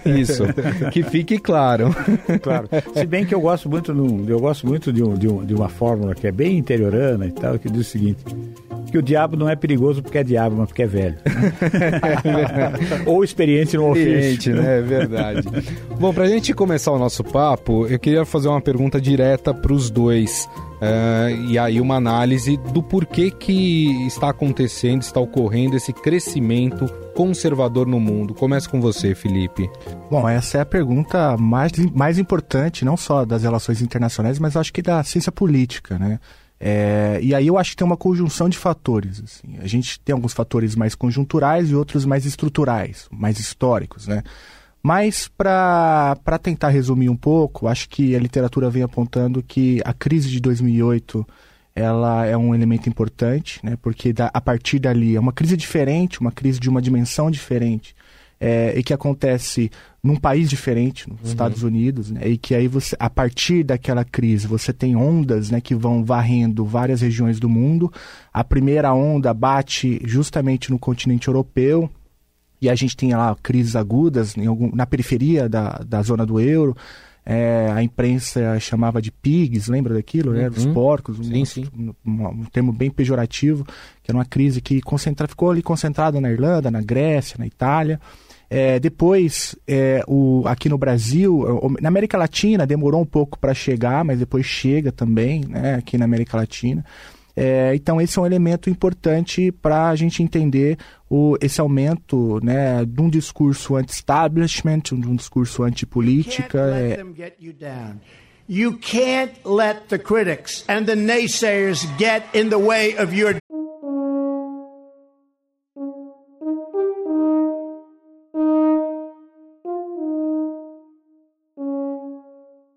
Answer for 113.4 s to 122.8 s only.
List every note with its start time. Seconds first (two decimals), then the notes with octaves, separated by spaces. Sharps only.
113.51 D#4
113.84 C#4
115.77 C#4
116.42 D#4
116.74 G4
117.07 D#4
118.35 D#4
119.65 F4
119.97 D#4
121.58 C#4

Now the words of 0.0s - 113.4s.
Isso, que fique claro. claro. Se bem que eu gosto muito, eu gosto muito de, um, de, um, de uma fórmula que é bem interiorana e tal, que diz o seguinte: que o diabo não é perigoso porque é diabo, mas porque é velho. Ou experiente no ofício. né? É verdade. Bom, para a gente começar o nosso papo, eu queria fazer uma pergunta direta para os dois. Uh, e aí uma análise do porquê que está acontecendo, está ocorrendo esse crescimento conservador no mundo. Começa com você, Felipe. Bom, essa é a pergunta mais, mais importante, não só das relações internacionais, mas acho que da ciência política, né? É, e aí eu acho que tem uma conjunção de fatores. Assim. A gente tem alguns fatores mais conjunturais e outros mais estruturais, mais históricos, né? Mas, para tentar resumir um pouco, acho que a literatura vem apontando que a crise de 2008 ela é um elemento importante, né? porque da, a partir dali é uma crise diferente, uma crise de uma dimensão diferente, é, e que acontece num país diferente, nos uhum. Estados Unidos, né? e que aí você, a partir daquela crise, você tem ondas né, que vão varrendo várias regiões do mundo. A primeira onda bate justamente no continente europeu, e a gente tinha lá crises agudas algum, na periferia da, da zona do euro. É, a imprensa chamava de pigs, lembra daquilo, né? Dos uhum. porcos, sim, um, sim. Um, um, termo bem pejorativo, que era uma crise que concentra, ficou ali concentrada na Irlanda, na Grécia, na Itália. É, depois, é, o, aqui no Brasil, na América Latina, demorou um pouco para chegar, mas depois chega também, né, aqui na América Latina. É, então, esse é um elemento importante para a gente entender o, esse aumento né, de um discurso anti-establishment, de um discurso anti-política. You can't let the critics and the naysayers get in the way of your então,